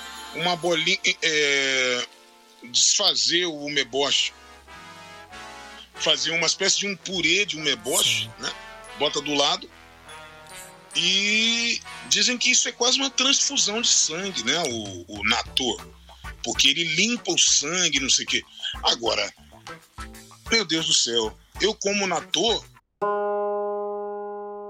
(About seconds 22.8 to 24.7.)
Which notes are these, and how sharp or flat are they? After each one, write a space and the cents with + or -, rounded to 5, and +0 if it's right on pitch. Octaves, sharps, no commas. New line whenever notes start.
G#3 -20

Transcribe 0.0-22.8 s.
uma bolinha... É, desfazer o umeboshi. Fazer uma espécie de um purê de umeboshi, né? Bota do lado. E dizem que isso é quase uma transfusão de sangue, né? O, o natô. Porque ele limpa o sangue, não sei o quê. Agora, meu Deus do céu, eu como natô,